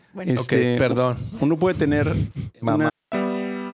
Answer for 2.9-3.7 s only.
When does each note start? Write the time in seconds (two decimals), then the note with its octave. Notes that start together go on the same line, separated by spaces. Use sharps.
3.12 G3 B3 E5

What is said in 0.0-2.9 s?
Bueno, Es- Este, ok, perdón. Uno puede tener Mamá.